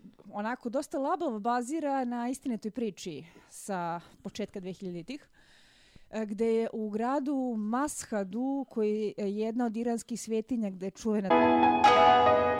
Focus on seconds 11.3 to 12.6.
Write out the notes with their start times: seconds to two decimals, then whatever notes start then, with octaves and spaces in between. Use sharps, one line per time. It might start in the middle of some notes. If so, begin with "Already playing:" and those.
Already playing: B3 E4 G#4 G#5 A5
11.41 A5
11.63 G#5
11.84 B3 E4 G#4 G#5
11.96 E5
12.05 F#5
12.26 D#5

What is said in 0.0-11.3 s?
onako dosta labavo bazira na istinitoj priči sa početka 2000-ih e, gde je u gradu Mashadu, koji je jedna od iranskih svetinja gde je čuvena